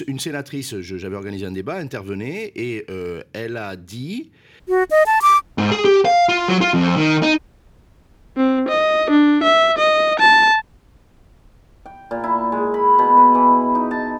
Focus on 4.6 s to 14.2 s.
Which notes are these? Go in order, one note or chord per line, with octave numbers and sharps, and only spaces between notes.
F#4
D#5
A5
D6
G#2
G#4
G4
F5
F4
F#3
F4
F2
D#3
D#4
C4
D#5
D4
E5
D#5
A5
G5
A#2
E4
G#3
B5
B2
B4
E3
D#4
A5